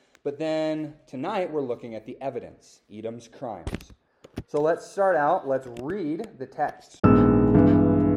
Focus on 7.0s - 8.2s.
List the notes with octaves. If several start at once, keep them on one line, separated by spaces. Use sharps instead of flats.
A#1 G#2 D#3 G#3 B3 E6
G2 E3 G#3 B3